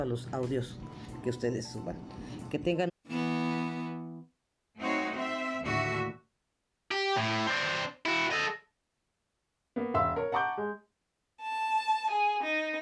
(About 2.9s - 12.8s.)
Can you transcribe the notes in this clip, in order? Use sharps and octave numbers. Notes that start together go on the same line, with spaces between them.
E3 B3
A3 C4 D#4 F#4 C#5
C4 E5
D#2 A2 D3 F#4 E5
G4
A2
C4 D4
E4 F#4
A4 D#5
A#3 B3
E1 E5 F5 C6 E6
A#4 C#5
F#5 A5 A#5 C#6 D6 G6
G#3
A5
G#4
D#4